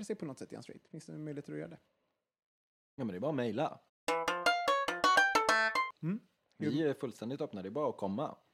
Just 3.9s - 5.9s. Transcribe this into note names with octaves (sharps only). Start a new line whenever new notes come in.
E3
F3
F5
C#5
F3
F#4
G5
A4
A3
C6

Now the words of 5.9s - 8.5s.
Mm. Vi är fullständigt öppna, det är bara att komma.